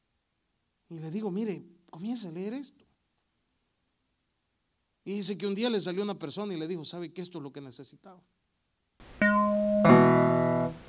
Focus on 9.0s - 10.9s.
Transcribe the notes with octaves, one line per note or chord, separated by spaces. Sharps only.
G#3
B2 E3